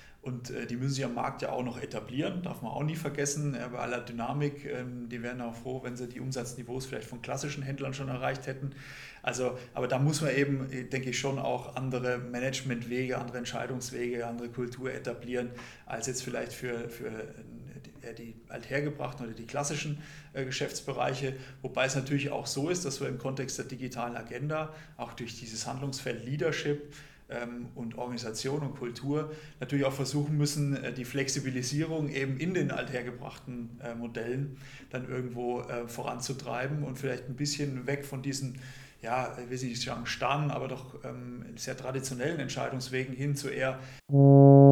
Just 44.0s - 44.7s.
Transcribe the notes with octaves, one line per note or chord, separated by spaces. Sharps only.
C#3